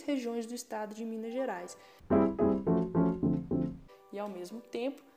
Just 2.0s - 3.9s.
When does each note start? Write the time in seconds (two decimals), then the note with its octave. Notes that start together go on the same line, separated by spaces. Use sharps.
2.10 G3 C4 E4 G#4
2.39 G3 C4 E4 G#4
2.67 F3 A3 C#4 F#4
2.95 F3 A3 C#4 F#4
3.23 D3 F3 A3 C4
3.51 D3 F3 A3 C4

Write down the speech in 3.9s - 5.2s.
e, ao mesmo tempo,